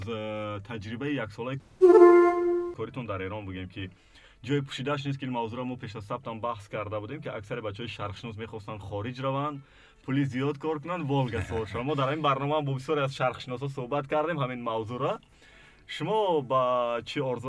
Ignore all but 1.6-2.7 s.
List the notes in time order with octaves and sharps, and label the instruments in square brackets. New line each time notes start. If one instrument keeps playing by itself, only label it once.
[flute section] F#4
F4
A4
F4